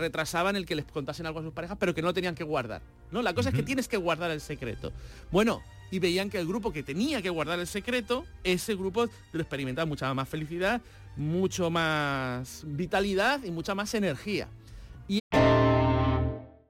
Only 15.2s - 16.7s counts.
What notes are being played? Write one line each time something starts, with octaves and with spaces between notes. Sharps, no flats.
D#1 C3 A3 C4 C#4 D#4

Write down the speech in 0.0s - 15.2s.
retrasaban el que les contasen algo a sus parejas, pero que no lo tenían que guardar. ¿No? La cosa es que tienes que guardar el secreto. Bueno, y veían que el grupo que tenía que guardar el secreto, ese grupo lo experimentaba mucha más felicidad, mucho más vitalidad y mucha más energía. Y